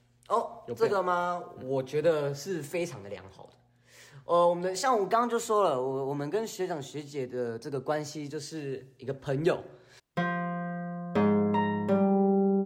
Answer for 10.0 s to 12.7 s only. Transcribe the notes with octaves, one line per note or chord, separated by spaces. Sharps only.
F3
G#2
A#5
G3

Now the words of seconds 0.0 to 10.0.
哦有，这个吗？我觉得是非常的良好的。呃，我们的像我刚刚就说了，我我们跟学长学姐的这个关系就是一个朋友，